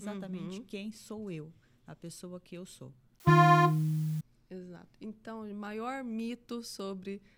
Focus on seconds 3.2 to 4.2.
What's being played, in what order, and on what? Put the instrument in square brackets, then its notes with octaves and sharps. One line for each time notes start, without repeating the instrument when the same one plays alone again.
[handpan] D#3 [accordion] F4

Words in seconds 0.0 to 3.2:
exatamente Uhum. quem sou eu, a pessoa que eu sou.